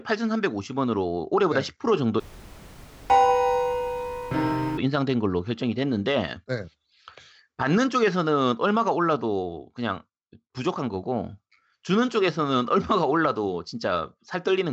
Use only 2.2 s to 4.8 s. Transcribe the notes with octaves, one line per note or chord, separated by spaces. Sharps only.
B4 G5 A#5 C6
C3 D#3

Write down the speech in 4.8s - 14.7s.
인상된 걸로 결정이 됐는데 네. 받는 쪽에서는 얼마가 올라도 그냥 부족한 거고 주는 쪽에서는 얼마가 올라도 진짜 살 떨리는